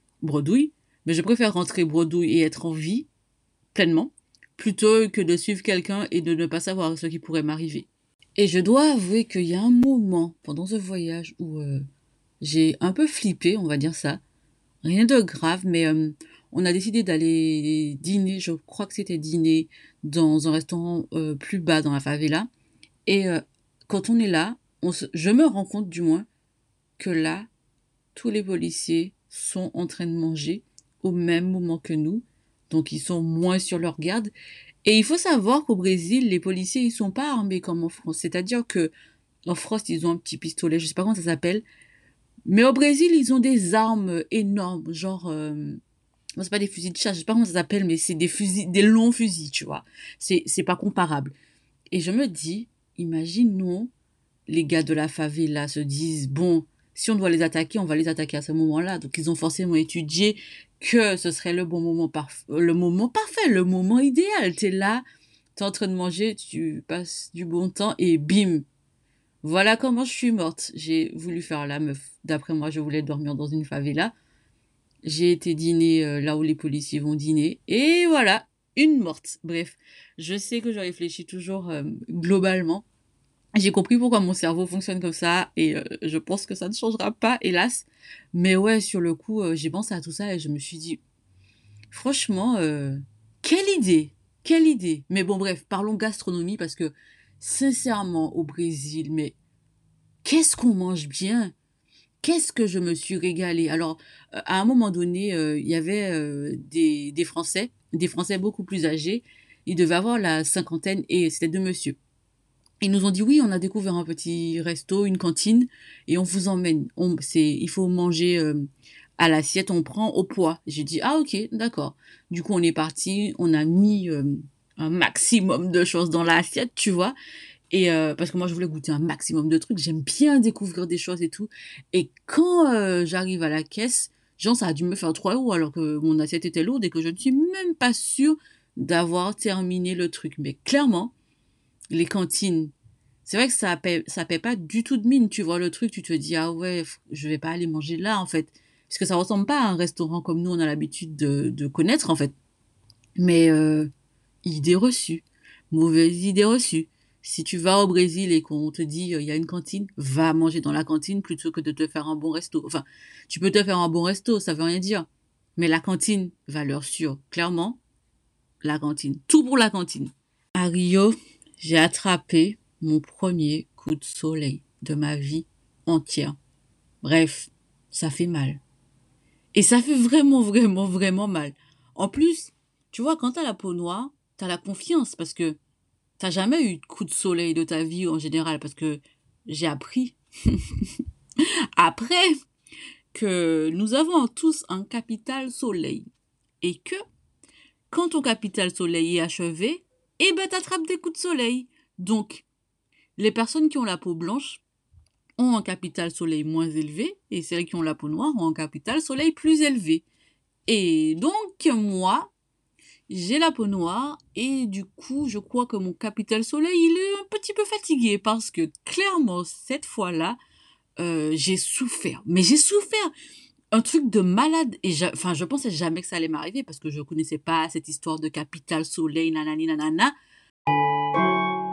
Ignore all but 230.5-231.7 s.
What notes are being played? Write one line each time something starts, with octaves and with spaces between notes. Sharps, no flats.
D3 G#5 B5
F#3 E4 C5 C#6